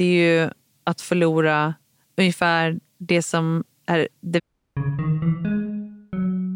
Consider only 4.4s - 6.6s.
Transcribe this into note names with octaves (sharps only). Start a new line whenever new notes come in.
C#3
D#3
E3
G#3
F#3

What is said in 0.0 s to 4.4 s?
är ju att förlora ungefär det som är det